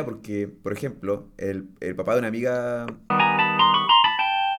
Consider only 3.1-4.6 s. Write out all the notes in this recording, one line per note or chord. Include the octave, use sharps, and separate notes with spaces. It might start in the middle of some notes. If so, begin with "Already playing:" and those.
Already playing: D#3 G3 B3
G#5 A#5
A5 B5
A#5 C6
B5 C#6
A#5 C6
A5 B5
G5 A5